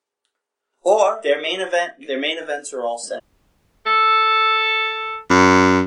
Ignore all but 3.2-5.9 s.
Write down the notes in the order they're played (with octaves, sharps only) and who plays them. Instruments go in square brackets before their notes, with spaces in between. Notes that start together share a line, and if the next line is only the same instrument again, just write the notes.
[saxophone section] A4
[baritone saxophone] F#2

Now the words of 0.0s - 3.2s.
Or Their main event, their main events are all set.